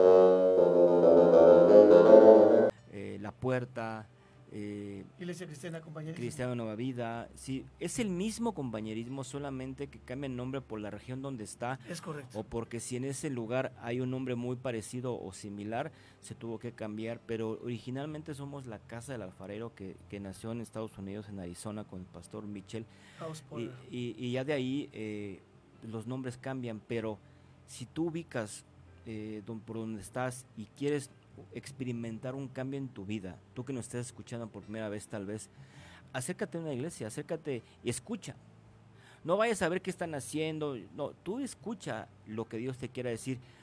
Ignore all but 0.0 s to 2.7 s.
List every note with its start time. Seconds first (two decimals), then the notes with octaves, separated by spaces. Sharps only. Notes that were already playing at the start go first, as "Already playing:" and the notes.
Already playing: F#2
0.57 F2
0.73 F2
0.87 F2
1.02 E2
1.16 F2
1.32 E2
1.46 F2
1.67 G#2
1.89 F2
2.05 A2
2.20 A2
2.34 G#2
2.49 A#2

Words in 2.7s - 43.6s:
eh, la puerta, eh, Iglesia Cristiana Compañerismo. Cristiano Nueva Vida, sí, es el mismo compañerismo, solamente que cambia el nombre por la región donde está. Es correcto. O porque si en ese lugar hay un nombre muy parecido o similar, se tuvo que cambiar, pero originalmente somos la Casa del Alfarero que, que nació en Estados Unidos, en Arizona, con el pastor Mitchell. Y, y- y ya de ahí eh, los nombres cambian, pero si tú ubicas eh, don- por donde estás y quieres experimentar un cambio en tu vida, tú que nos estás escuchando por primera vez tal vez, acércate a una iglesia, acércate y escucha. No vayas a ver qué están haciendo, no, tú escucha lo que Dios te quiera decir.